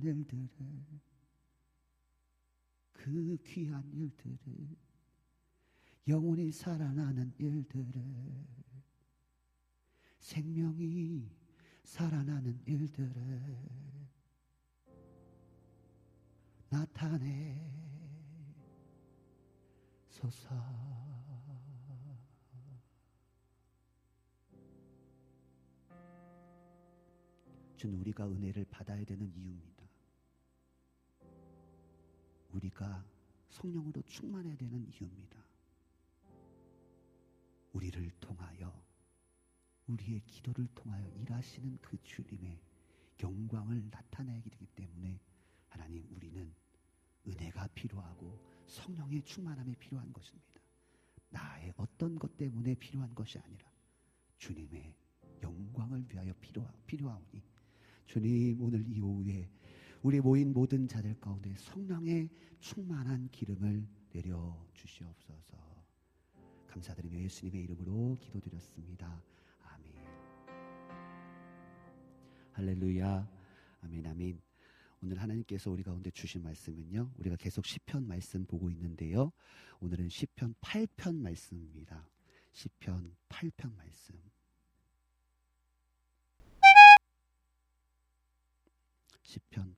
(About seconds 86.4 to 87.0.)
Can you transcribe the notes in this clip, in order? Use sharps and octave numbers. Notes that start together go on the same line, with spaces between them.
G5
G#5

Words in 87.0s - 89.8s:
시편